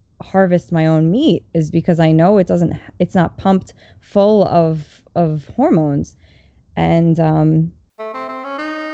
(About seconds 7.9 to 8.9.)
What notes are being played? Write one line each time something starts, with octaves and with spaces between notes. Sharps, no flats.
A3
C4
C4
C#4
D#4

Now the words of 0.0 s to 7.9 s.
harvest my own meat is because i know it doesn't it's not pumped full of of hormones and um